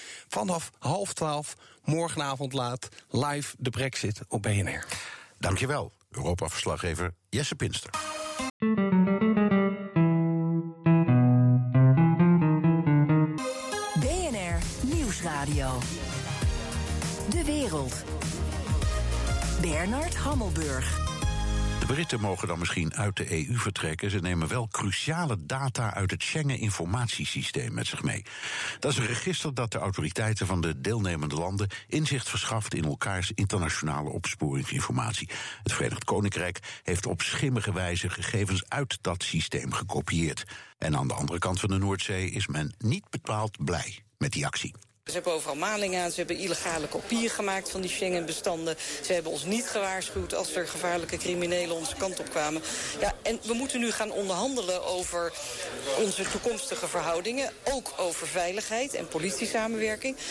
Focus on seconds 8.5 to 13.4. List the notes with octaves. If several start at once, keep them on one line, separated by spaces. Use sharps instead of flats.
A3
G3
F#3
G3
A3
G#3
G3
E3
E3
B2
C3
E3
F3
D#3
E3
D3
D#3